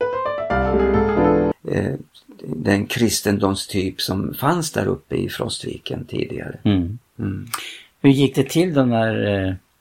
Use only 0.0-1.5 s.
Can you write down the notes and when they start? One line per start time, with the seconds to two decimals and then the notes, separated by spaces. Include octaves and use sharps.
0.01 B4
0.13 C5
0.26 D5
0.38 E5
0.50 C2 D5 F5
0.65 A4
0.73 C3 G#3
0.80 G#4
0.94 G#2 A4
1.09 G#4
1.16 E3 B3 D4 F4
1.24 A4